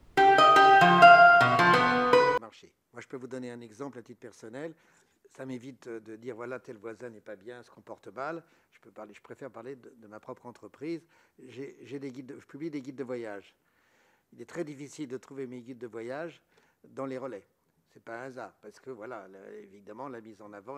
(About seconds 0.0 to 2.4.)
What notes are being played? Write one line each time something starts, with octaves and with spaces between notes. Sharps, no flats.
G4
D#5
G4
F3
F5
B2
F3
B3
B4